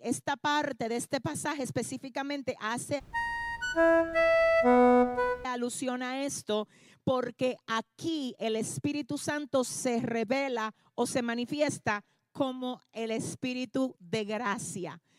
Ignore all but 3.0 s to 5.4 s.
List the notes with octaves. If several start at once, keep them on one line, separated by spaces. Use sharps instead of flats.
A#5
F#6
E4
E5
B3
B4